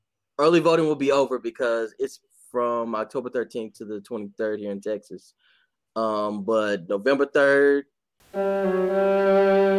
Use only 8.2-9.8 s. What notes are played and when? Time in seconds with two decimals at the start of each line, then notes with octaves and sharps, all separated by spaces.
8.35 G3
8.64 F#3
8.91 G3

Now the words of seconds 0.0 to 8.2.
early voting will be over because it's from October 13th to the 23rd here in Texas. Um, but November 3rd,